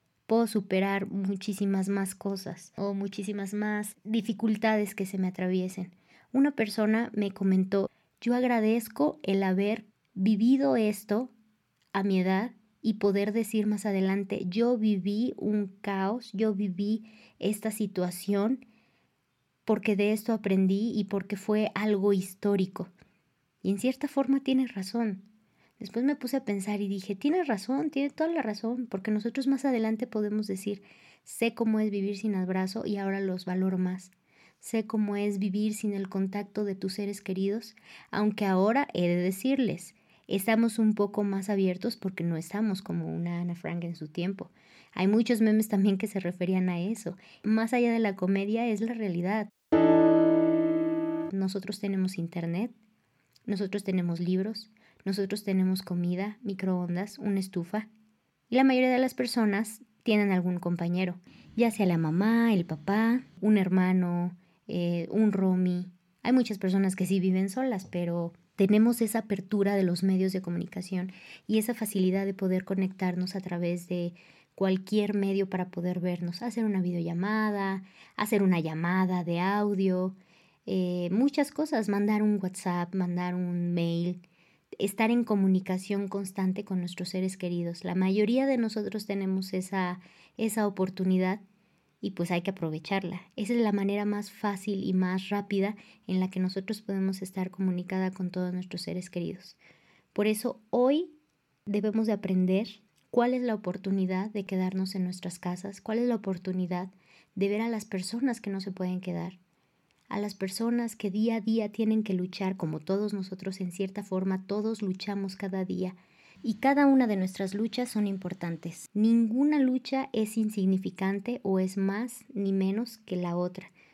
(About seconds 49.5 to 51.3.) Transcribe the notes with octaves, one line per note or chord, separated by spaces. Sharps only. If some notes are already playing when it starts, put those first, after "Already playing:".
E3 D4 D#4 A4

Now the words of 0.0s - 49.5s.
puedo superar muchísimas más cosas o muchísimas más dificultades que se me atraviesen. Una persona me comentó, yo agradezco el haber vivido esto a mi edad y poder decir más adelante, yo viví un caos, yo viví esta situación porque de esto aprendí y porque fue algo histórico. Y en cierta forma tienes razón. Después me puse a pensar y dije, tienes razón, tiene toda la razón, porque nosotros más adelante podemos decir, sé cómo es vivir sin abrazo y ahora los valoro más. Sé cómo es vivir sin el contacto de tus seres queridos, aunque ahora he de decirles, estamos un poco más abiertos porque no estamos como una Ana Frank en su tiempo. Hay muchos memes también que se referían a eso. Más allá de la comedia es la realidad.